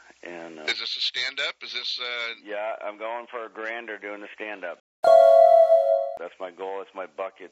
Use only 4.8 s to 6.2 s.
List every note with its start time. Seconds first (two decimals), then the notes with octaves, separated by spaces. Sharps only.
5.04 C#5 E5 F5